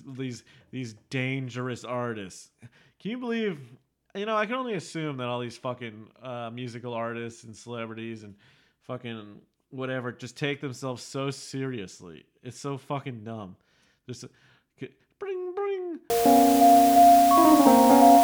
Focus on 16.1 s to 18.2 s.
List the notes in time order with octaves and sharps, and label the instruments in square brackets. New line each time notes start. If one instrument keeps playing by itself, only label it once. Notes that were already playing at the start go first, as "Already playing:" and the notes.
Already playing: [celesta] A#4 F5
[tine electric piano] B3 C#4 [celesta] F5
[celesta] F5
F5
C#6
[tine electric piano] E4
D#4
D4
C#4
[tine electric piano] A#3 C4 [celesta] A#5
[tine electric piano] B3 C#4
[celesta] F5